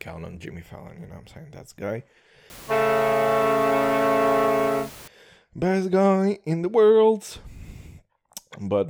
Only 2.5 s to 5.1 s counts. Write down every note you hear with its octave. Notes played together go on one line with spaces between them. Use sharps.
C#3 A3